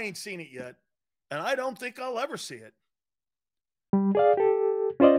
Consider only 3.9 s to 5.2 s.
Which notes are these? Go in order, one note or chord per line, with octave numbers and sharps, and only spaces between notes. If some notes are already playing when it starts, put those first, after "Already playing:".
G3
G#4 D5 F5
G4 A4
C#4 F4 C5 D5 D#5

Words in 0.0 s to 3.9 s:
ain't seen it yet, and I don't think I'll ever see it.